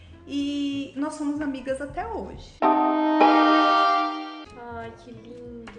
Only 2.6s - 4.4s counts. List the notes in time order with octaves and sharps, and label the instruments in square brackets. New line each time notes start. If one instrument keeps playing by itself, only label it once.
[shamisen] C4 G4 F#5 [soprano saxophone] D#4 [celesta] E5 A5 D#6
[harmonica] G4 F5 [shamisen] A#4 B4 G#5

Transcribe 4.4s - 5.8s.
Ai, que lindo.